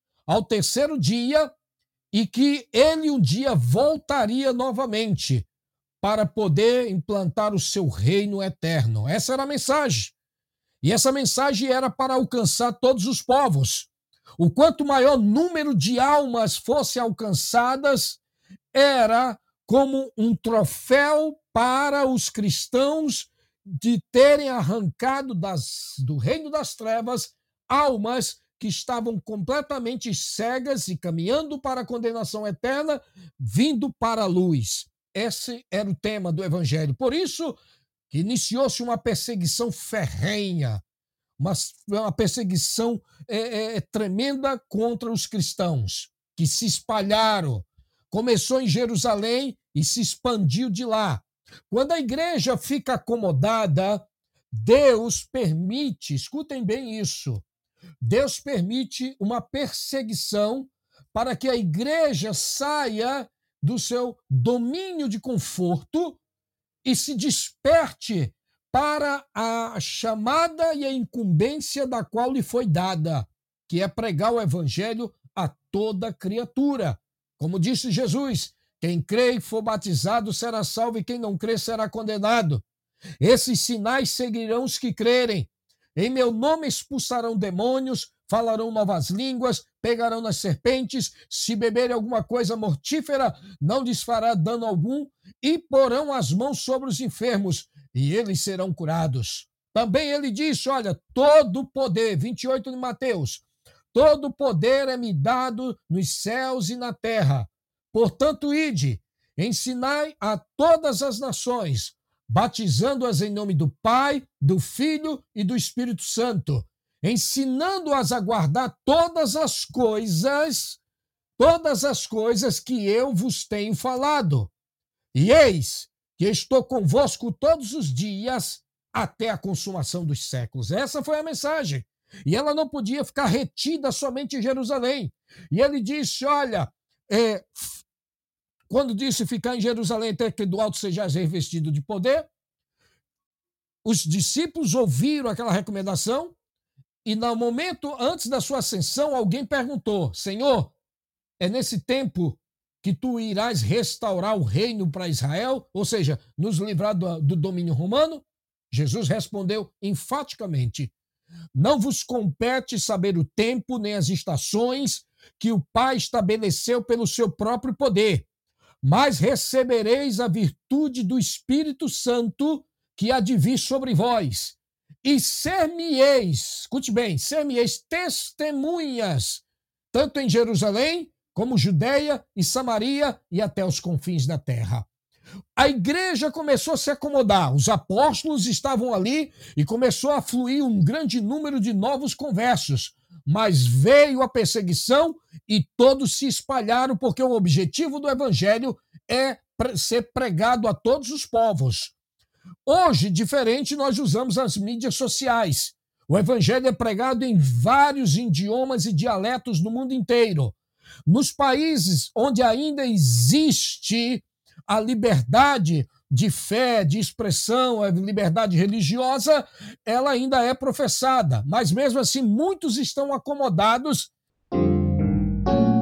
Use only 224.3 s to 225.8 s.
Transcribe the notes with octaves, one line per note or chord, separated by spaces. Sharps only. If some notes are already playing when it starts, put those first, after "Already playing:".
F2 D3 G3 C4 F4
A1 G2 D#3
A#2 F#3 A3 C#4 F#4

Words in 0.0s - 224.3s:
ao terceiro dia e que ele um dia voltaria novamente para poder implantar o seu reino eterno. Essa era a mensagem. E essa mensagem era para alcançar todos os povos. O quanto maior número de almas fosse alcançadas, era como um troféu para os cristãos de terem arrancado das, do reino das trevas almas que estavam completamente cegas e caminhando para a condenação eterna, vindo para a luz. Esse era o tema do evangelho. Por isso que iniciou-se uma perseguição ferrenha, uma, uma perseguição é, é, tremenda contra os cristãos, que se espalharam Começou em Jerusalém e se expandiu de lá. Quando a igreja fica acomodada, Deus permite, escutem bem isso, Deus permite uma perseguição para que a igreja saia do seu domínio de conforto e se desperte para a chamada e a incumbência da qual lhe foi dada, que é pregar o evangelho a toda criatura. Como disse Jesus, quem crê e for batizado será salvo, e quem não crê será condenado. Esses sinais seguirão os que crerem. Em meu nome expulsarão demônios, falarão novas línguas, pegarão nas serpentes, se beberem alguma coisa mortífera, não lhes fará dano algum, e porão as mãos sobre os enfermos, e eles serão curados. Também ele disse: Olha, todo poder, 28 de Mateus, Todo poder é me dado nos céus e na terra. Portanto, ide, ensinai a todas as nações, batizando-as em nome do Pai, do Filho e do Espírito Santo, ensinando-as a guardar todas as coisas, todas as coisas que eu vos tenho falado. E eis que estou convosco todos os dias até a consumação dos séculos. Essa foi a mensagem. E ela não podia ficar retida somente em Jerusalém. E ele disse: Olha, é, quando disse ficar em Jerusalém até que do alto seja revestido de poder, os discípulos ouviram aquela recomendação E no momento antes da sua ascensão, alguém perguntou: Senhor, é nesse tempo que tu irás restaurar o reino para Israel, ou seja, nos livrar do, do domínio romano? Jesus respondeu enfaticamente: Não vos compete saber o tempo nem as estações que o Pai estabeleceu pelo seu próprio poder, mas recebereis a virtude do Espírito Santo que há de vir sobre vós, e ser-me-eis, escute bem, ser-me-eis testemunhas, tanto em Jerusalém como Judeia e Samaria e até os confins da terra. A igreja começou a se acomodar, os apóstolos estavam ali e começou a fluir um grande número de novos conversos. Mas veio a perseguição e todos se espalharam, porque o objetivo do evangelho é ser pregado a todos os povos. Hoje, diferente, nós usamos as mídias sociais. O evangelho é pregado em vários idiomas e dialetos no mundo inteiro. Nos países onde ainda existe a liberdade de fé, de expressão, a liberdade religiosa, ela ainda é professada. Mas mesmo assim, muitos estão acomodados